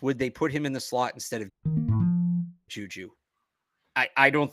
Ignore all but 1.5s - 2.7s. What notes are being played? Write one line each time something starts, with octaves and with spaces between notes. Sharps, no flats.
D#3
A#3
A2
F3